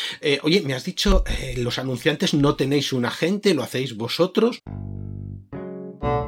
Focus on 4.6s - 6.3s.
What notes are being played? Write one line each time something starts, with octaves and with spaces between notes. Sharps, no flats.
G1
C#3 F#3 G#3
B1 A2 D3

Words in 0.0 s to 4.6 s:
Eh, oye, me has dicho, eh, los anunciantes no tenéis un agente, lo hacéis vosotros,